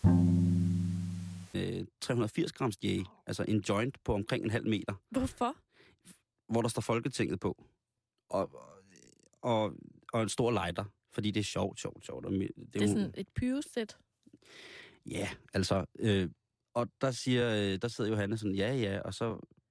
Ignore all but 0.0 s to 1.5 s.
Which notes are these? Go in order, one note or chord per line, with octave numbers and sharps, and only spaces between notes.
G2 F3 C4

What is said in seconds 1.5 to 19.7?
øh, 380 grams J, altså en joint på omkring en halv meter, Hvorfor? hvor der står Folketinget på. Og, og, og en stor lighter, fordi det er sjovt, sjovt, sjovt. Og det Det er sådan et pyresæt. Ja, altså... Øh, og der siger, øh, der sidder Johanne sådan, ja, ja, og så,